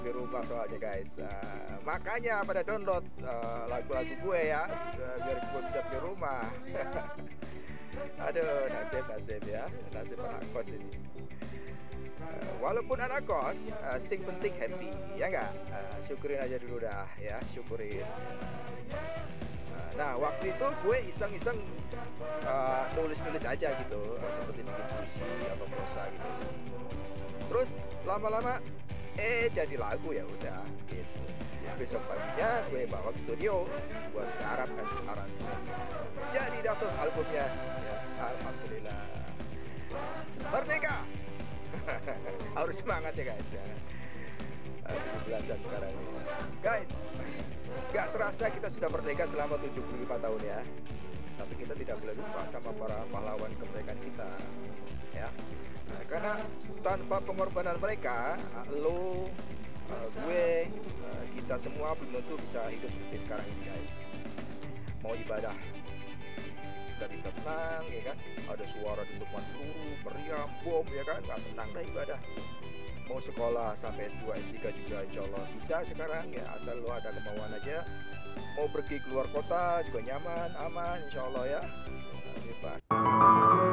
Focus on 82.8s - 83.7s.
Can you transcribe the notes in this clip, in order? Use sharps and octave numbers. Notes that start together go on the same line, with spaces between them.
A2 C#6
A2 B5
C#6
A2 D6
A2
D6
F#3 C#6